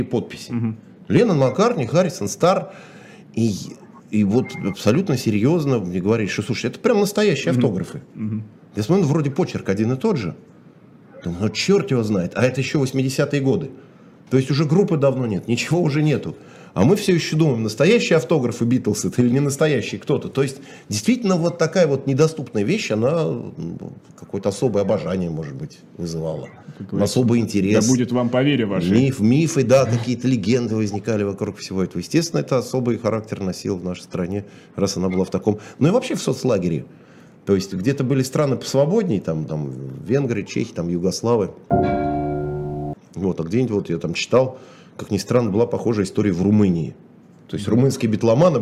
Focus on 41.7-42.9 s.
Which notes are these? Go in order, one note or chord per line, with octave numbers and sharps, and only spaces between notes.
D2 D3 F5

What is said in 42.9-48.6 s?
Вот, а где-нибудь вот я там читал, как ни странно, была похожая история в Румынии. То есть румынские битломаны